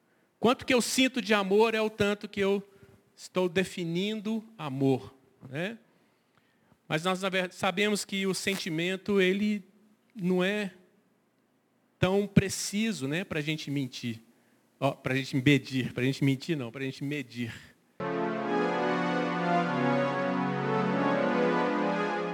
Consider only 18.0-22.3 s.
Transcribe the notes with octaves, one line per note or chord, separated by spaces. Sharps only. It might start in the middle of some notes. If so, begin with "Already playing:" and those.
Already playing: C#3 F3 A3
F3 B3 D4 G#4 G#5
F#4 F#5
F4 F5
C#3 F#3 B3 C#4 C#5
A3 A4
F3 G#3 C#4 D4 C#5
B3 B4
G#4 G#5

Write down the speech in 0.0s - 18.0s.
Quanto que eu sinto de amor é o tanto que eu estou definindo amor. Né? Mas nós sabemos que o sentimento, ele não é tão preciso né, para a gente mentir. Oh, para a gente medir, para a gente mentir não, para a gente medir.